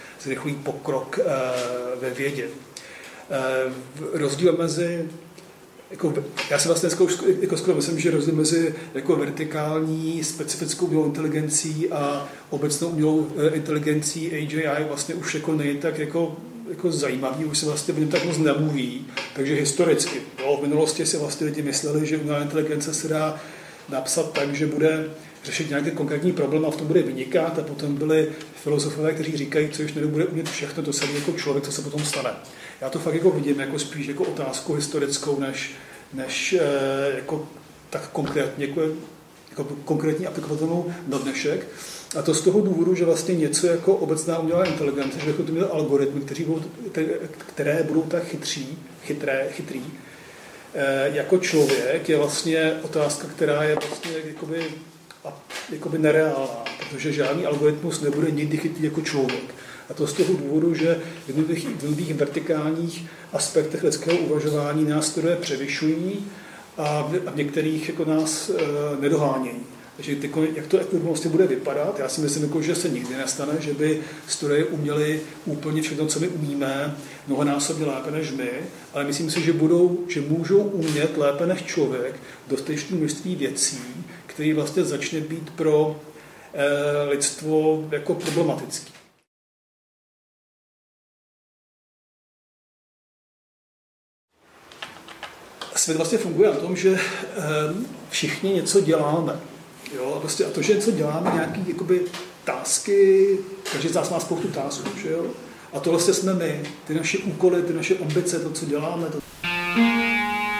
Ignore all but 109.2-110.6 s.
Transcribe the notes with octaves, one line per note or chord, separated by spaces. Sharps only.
F3
G#3 A#3